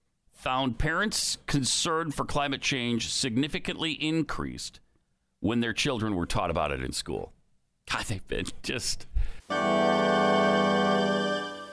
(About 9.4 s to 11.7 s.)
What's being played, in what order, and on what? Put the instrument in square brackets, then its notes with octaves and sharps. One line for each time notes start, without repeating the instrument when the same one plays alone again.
[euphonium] E2 [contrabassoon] G2 [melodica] A3 G4 F#5 [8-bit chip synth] D5 G6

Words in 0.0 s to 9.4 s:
found parents concern for climate change significantly increased when their children were taught about it in school. God, they've been just,